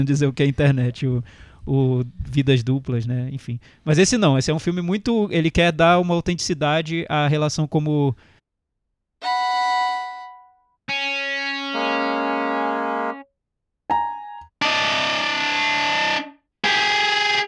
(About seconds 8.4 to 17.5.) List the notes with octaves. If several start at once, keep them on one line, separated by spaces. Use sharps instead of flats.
F#5 B5
C#4
G#3 A#3
G#5 A#5
D4 D#5
G4 G#4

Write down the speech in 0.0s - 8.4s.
dizer o que é internet, o, o Vidas Duplas, né? Enfim. Mas esse não, esse é um filme muito. Ele quer dar uma autenticidade à relação como